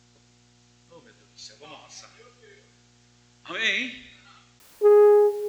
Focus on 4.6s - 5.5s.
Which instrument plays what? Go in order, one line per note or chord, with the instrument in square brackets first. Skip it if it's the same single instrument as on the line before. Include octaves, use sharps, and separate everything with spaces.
[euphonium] G#4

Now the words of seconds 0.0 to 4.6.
Céu, vamos avançar. Amém?